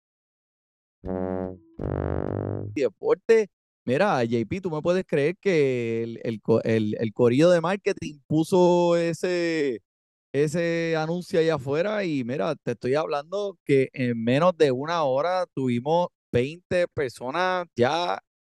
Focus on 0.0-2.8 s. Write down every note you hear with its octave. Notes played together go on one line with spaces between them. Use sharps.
F#2 G3
E4
G1 E2 C3
G#2